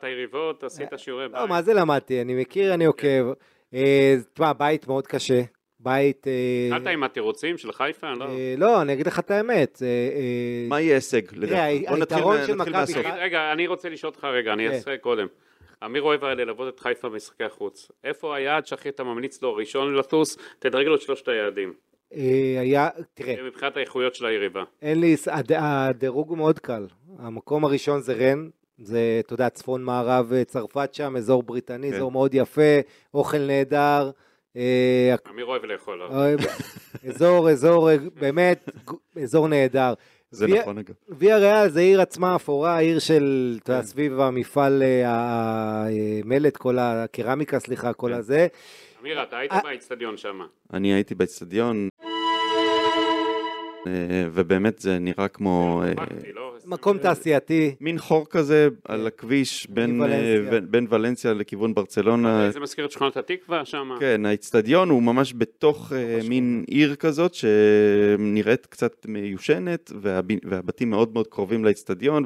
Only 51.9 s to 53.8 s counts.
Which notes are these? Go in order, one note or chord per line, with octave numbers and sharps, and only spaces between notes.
E4 A4 B5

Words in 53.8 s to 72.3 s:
אה, ובאמת זה נראה כמו... אה, לא? מקום תעשייתי. מין חור כזה על הכביש בין, אה, ולנסיה לכיוון ברצלונה. זה מזכיר את שכונת התקווה שם? כן, האיצטדיון הוא ממש בתוך אה, מין עיר כזאת שנראית קצת מיושנת, והב- והבתים מאוד מאוד קרובים לאיצטדיון,